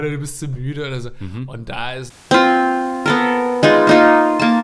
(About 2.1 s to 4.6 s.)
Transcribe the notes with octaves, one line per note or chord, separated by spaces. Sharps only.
C4 F4
B3 A4 A#4
G#3 D#4 F4
A#3 D#4 F4
A#3 A5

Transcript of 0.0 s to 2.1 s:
oder du bist zu müde oder so. Und da ist